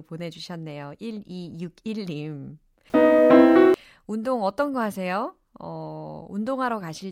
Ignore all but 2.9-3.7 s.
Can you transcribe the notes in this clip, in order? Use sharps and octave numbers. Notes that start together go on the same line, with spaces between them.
B3 D#4
C4 E4
F#4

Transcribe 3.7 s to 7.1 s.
운동 어떤 거 하세요? 어, 운동하러 가실